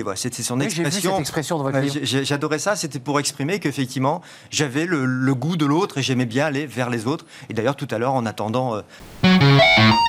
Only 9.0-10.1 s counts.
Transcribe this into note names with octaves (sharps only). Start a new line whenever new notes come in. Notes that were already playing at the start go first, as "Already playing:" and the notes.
F#3
C#3
E5 F#5
A2
A#5